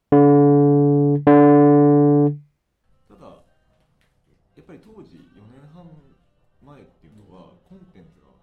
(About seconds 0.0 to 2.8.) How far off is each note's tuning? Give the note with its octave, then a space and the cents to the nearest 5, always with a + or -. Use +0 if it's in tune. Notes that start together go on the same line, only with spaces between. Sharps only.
D3 -35
D3 -15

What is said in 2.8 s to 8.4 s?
ただ やっぱり当時4年半 前っていうのはコンテンツが